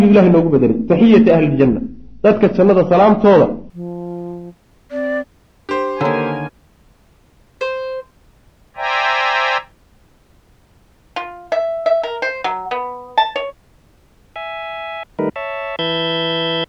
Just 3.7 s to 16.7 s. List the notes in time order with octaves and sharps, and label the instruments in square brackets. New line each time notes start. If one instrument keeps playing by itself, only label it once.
[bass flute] F3
[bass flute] C4 [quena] D5
[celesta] D4 [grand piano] G4 C5
[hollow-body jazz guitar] D3 D#3 [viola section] A#3 G#5 [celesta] A4 C#5 A#5
[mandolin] C5
[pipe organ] C5 D5 E5 G5 G#5 A#5
[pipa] F4
E5
E5
A#4
C5
F#3
B3
A5
C#5
[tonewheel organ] E5 G#5
D#3 G3 A3 D#4 A#4 B4
C#5 E5 A5
E3 B4 E5 A5 G6 G#6